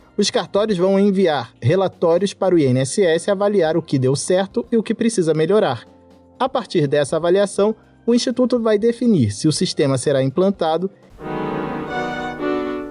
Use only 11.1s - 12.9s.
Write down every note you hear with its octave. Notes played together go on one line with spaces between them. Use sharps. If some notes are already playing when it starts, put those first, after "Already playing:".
D3 D#3 F#3 G#3 B3 C#4
D#3 F#3 B3 D5 F#5
B3 D4 F#4 A4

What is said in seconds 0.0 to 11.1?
os cartórios vão enviar relatórios para o INSS avaliar o que deu certo e o que precisa melhorar. A partir dessa avaliação, o Instituto vai definir se o sistema será implantado